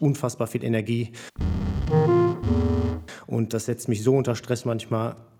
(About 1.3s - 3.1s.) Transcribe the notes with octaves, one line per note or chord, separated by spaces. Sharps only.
D#1 E2 G2
G1 C#2
A2 C3 D#3 E3
F4
E2 G#2 A#3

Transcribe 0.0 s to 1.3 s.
unfassbar viel Energie